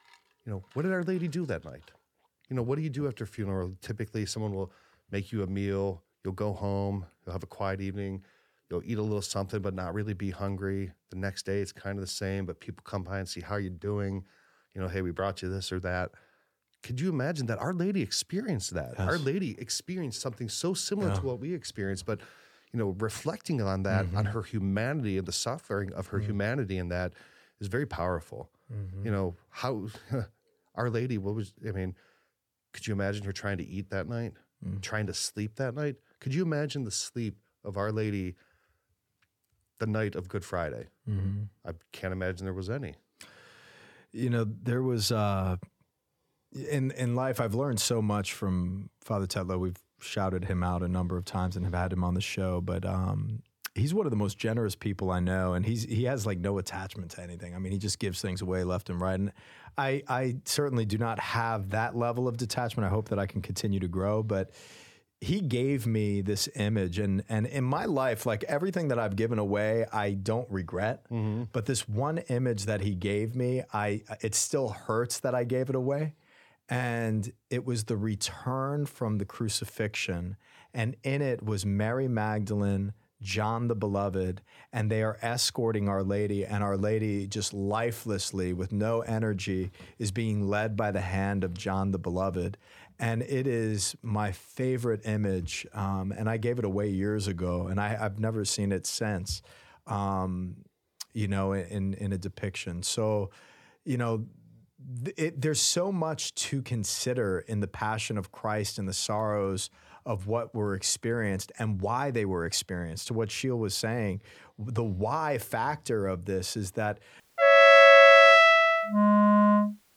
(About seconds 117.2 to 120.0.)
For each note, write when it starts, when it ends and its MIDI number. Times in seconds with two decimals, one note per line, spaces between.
117.41 118.35 73
117.41 118.94 76
118.86 119.69 56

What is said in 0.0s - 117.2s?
you know, what did Our Lady do that night? You know, what do you do after a funeral? Typically, someone will make you a meal, you'll go home, you'll have a quiet evening, you'll eat a little something but not really be hungry. The next day it's kind of the same, but people come by and see how you're doing. You know, hey, we brought you this or that. Could you imagine that Our Lady experienced that? Yes. Our Lady experienced something so similar yeah. to what we experienced, but you know, reflecting on that, mm-hmm. on her humanity and the suffering of her mm-hmm. humanity and that is very powerful. Mm-hmm. You know, how Our Lady, what was I mean, could you imagine her trying to eat that night? Mm. Trying to sleep that night? Could you imagine the sleep of Our Lady the night of Good Friday. Mm-hmm. I can't imagine there was any. You know, there was uh, in in life. I've learned so much from Father Tetlow. We've shouted him out a number of times and have had him on the show, but um, he's one of the most generous people I know, and he's he has like no attachment to anything. I mean, he just gives things away left and right, and I I certainly do not have that level of detachment. I hope that I can continue to grow, but he gave me this image and and in my life like everything that I've given away I don't regret mm-hmm. but this one image that he gave me I it still hurts that I gave it away and it was the return from the crucifixion and in it was Mary Magdalene John the Beloved, and they are escorting Our Lady, and Our Lady, just lifelessly, with no energy, is being led by the hand of John the Beloved and it is my favorite image. Um, and I gave it away years ago, and I, have never seen it since. Um, you know, in in a depiction. So, you know, it, there's so much to consider in the Passion of Christ and the sorrows of what were experienced and why they were experienced. To what Scheel was saying, the why factor of this is that